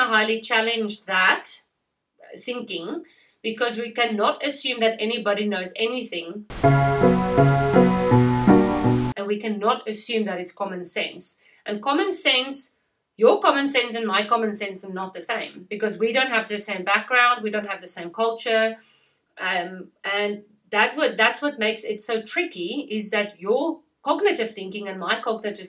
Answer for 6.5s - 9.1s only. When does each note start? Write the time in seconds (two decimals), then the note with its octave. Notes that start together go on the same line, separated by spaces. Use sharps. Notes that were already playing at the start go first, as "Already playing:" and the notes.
6.64 C#3
7.01 F#3 B3
7.37 C#3
7.73 F#3 B3
8.11 B2
8.47 G3 A#3 D4 F#4
8.84 B2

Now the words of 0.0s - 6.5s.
highly challenge that thinking because we cannot assume that anybody knows anything